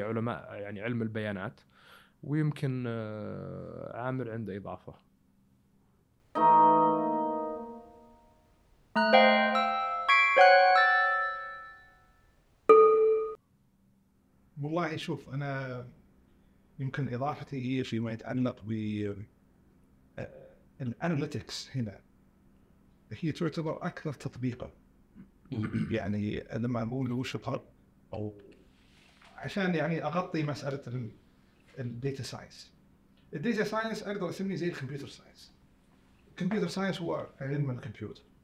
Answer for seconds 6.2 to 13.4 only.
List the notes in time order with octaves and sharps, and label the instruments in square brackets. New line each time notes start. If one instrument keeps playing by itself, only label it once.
[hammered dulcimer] E3 A3 D#4 D#5
A#3
[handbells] A3 A#5 F#6
C5 D#5 F5 G5
E6
C#6 G#6 B6 C7 D7
C5 C#5 F#5 G5 F#6
E6 A6
[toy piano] A4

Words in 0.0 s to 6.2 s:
علماء يعني علم البيانات ويمكن آه، عامر عنده إضافة.